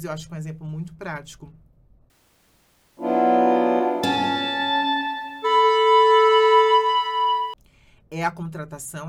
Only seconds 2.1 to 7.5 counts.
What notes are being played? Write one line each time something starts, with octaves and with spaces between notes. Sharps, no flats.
F#3 B3 D4 E4 F4
C#4 A5
A4 B5